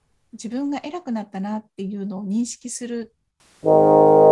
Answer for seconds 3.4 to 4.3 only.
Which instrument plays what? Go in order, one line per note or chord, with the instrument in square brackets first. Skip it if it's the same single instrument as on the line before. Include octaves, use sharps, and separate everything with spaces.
[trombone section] G#1 G#2 D#3